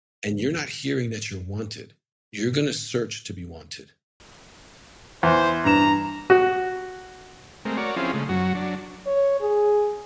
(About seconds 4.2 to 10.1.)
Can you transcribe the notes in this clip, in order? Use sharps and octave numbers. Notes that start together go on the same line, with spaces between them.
E2 C5
G2 A#5 E7
F#4
G#3 A3 C4 A#4
F#4 A#4 C#5 D5
F3 C4 C#4 E4 F4 G#4
C#3 G#3 A3
F#2 F#3 F#4
F#3 D4
C#5
G#4